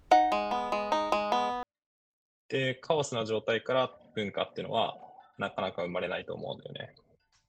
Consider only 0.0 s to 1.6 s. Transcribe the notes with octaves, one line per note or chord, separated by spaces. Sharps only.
D#4 F#5
G#3
B3
G#3
D#4
G#3
B3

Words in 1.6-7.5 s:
で、カオスな状態から文化っていうのはなかなか生まれないと思うんだよね。